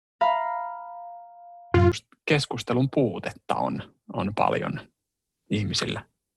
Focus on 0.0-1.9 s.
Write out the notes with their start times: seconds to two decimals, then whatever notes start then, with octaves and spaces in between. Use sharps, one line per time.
0.21 F5 A#5 B5
1.74 F#2 A2 C3 F4